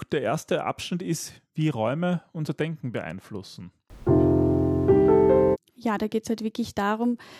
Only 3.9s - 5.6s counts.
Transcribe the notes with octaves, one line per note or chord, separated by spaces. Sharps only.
F2 C3 D#3 F4
C2 C3 D#3 G4
A4
C5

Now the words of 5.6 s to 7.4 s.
Ja, da geht's halt wirklich darum,